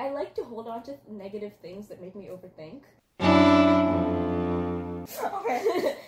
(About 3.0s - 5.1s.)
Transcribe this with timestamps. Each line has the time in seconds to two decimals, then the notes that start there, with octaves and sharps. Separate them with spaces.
3.19 F#2 D4 E4
3.87 F2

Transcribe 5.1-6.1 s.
Okay.